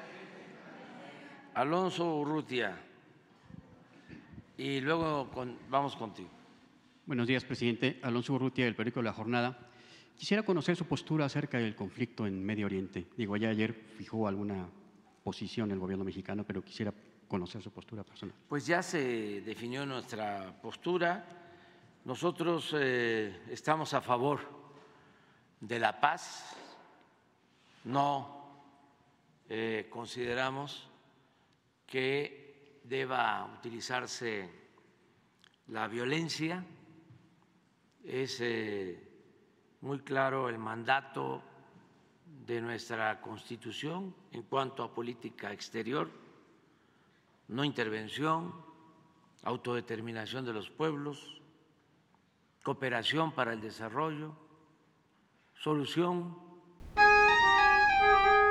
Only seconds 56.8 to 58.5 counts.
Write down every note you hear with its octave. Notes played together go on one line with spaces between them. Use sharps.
G#4 G#5
A#5
G4
G#5
G5
G#4
G4
G#4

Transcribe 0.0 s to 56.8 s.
Alonso Urrutia. Y luego vamos contigo. Buenos días, presidente. Alonso Urrutia, del periódico La Jornada. Quisiera conocer su postura acerca del conflicto en Medio Oriente. Digo, ya ayer fijó alguna posición el gobierno mexicano, pero quisiera conocer su postura personal. Pues ya se definió nuestra postura. Nosotros eh, estamos a favor de la paz, no eh, consideramos que deba utilizarse la violencia. Es eh, muy claro el mandato de nuestra Constitución en cuanto a política exterior no intervención, autodeterminación de los pueblos, cooperación para el desarrollo, solución